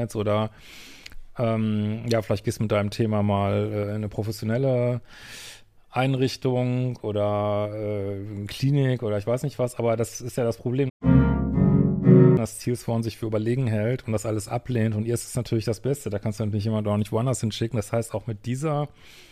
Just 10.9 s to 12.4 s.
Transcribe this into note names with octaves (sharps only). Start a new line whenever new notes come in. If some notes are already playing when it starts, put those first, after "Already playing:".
C#2 C3 F3 A#3
G#1 F#2 C#3
C3 D#3 F#3